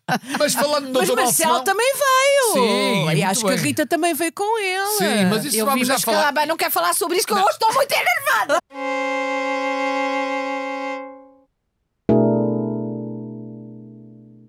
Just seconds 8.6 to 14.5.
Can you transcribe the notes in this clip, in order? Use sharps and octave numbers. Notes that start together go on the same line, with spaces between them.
C#4 C5
B2 A3 D4 E4 G#4 A#4